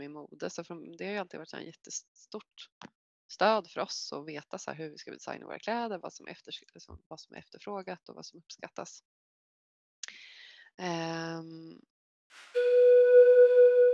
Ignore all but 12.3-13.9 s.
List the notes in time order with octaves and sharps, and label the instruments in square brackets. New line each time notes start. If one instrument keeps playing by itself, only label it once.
[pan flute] B4